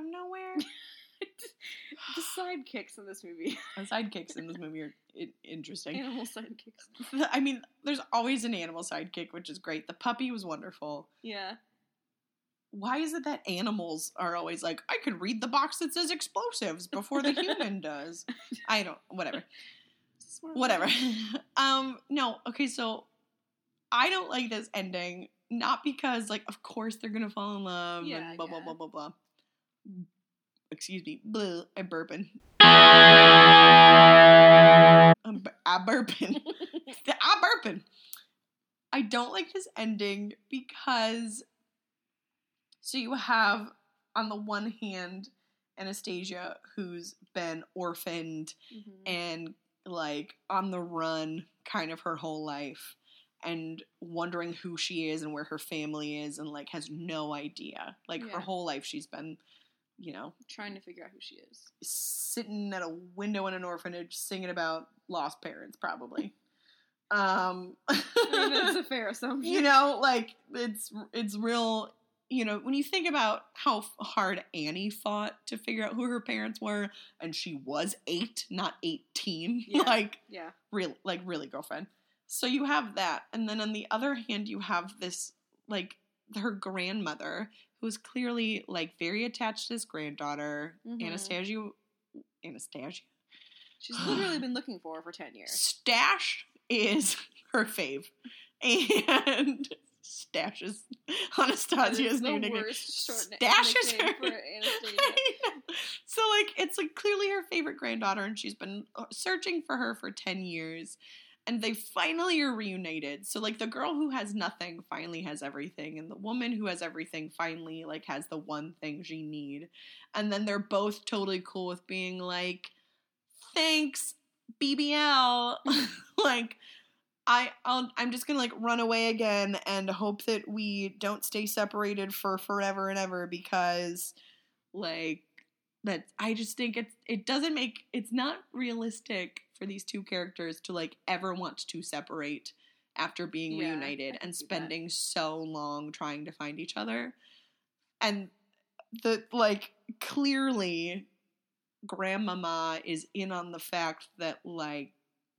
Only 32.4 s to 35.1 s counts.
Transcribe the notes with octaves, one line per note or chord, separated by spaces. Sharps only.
E3 G#4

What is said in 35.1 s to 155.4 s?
I'm, bur- I'm burping. I'm burping. I don't like this ending because so you have on the one hand Anastasia who's been orphaned Mhm. and like on the run kind of her whole life and wondering who she is and where her family is and like has no idea. Like Yeah. her whole life she's been, you know, Trying to figure out who she is. sitting at a window in an orphanage singing about lost parents probably. Um that's a fair assumption. you know like it's it's real you know when you think about how hard annie fought to figure out who her parents were and she was eight not 18 Yeah. like Yeah. real like really girlfriend so you have that and then on the other hand you have this like her grandmother who's clearly like very attached to this granddaughter Mhm. anastasia anastasia She's literally been looking for her for 10 years. Stash is her fave. And Stash is Anastasia's new nickname. worst short na- Stash is her- so like it's like clearly her favorite granddaughter and she's been uh, searching for her for 10 years and they finally are reunited. So like the girl who has nothing finally has everything and the woman who has everything finally like has the one thing she need. And then they're both totally cool with being like thanks bbl like I I'll, I'm just gonna like run away again and hope that we don't stay separated for forever and ever because like that I just think it's it doesn't make it's not realistic for these two characters to like ever want to separate after being Yeah, reunited and see that. spending so long trying to find each other and the like clearly grandmama is in on the fact that like